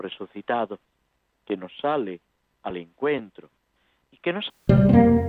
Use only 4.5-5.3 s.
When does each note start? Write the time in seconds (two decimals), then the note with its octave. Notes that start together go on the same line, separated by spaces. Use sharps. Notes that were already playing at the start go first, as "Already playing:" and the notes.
4.69 C3 G3
4.89 C4
4.93 F2 A#3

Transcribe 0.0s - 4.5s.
resucitado, que nos sale al encuentro y que nos